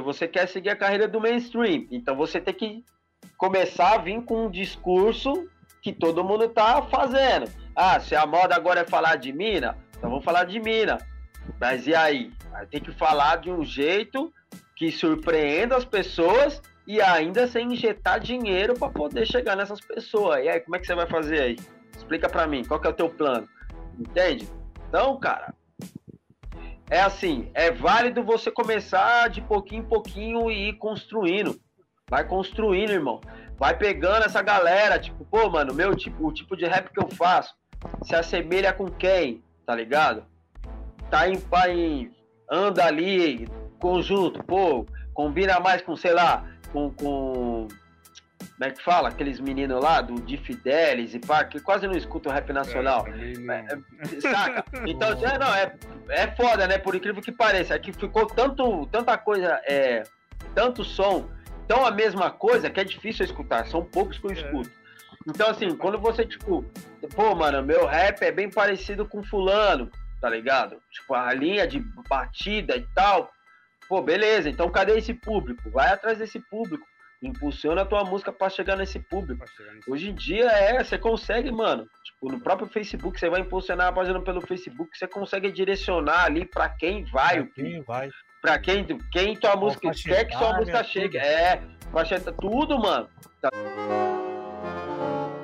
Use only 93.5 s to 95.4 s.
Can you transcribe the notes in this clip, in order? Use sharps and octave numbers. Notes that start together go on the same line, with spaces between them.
G#2 C5
G4
G#2
G#4
G#3 F#4
F3
G#3
F2
F3 F4
F4
D3
D4
G#2 C#4